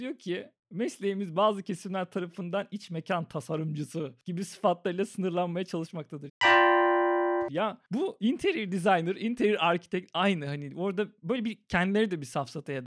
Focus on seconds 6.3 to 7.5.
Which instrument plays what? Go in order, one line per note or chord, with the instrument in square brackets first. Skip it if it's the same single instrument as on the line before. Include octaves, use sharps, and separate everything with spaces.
[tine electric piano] F4 D5 G5 A#5 B5